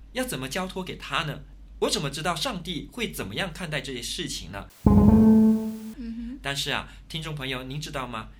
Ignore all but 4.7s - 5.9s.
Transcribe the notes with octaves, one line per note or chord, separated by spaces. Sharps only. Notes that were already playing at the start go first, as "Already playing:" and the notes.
G#3
G#3
A3